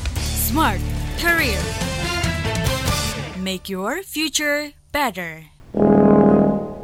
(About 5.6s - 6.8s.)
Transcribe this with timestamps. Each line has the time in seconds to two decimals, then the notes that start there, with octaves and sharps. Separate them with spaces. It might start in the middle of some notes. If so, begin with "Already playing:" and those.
5.74 D#1 G#3